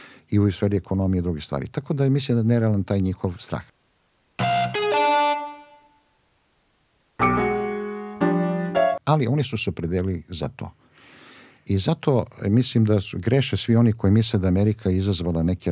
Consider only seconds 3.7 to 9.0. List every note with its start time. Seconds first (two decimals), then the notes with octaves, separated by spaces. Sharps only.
4.40 B1 F5
4.75 G#4
4.92 D5 A5
7.19 B1 G4 D6 C#7
7.37 G#3 F#4
8.21 F3 G3 D4
8.75 C#5 E5 F5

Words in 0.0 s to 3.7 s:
i u sferi ekonomije i druge stvari. Tako da mislim da je nerealan taj njihov strah.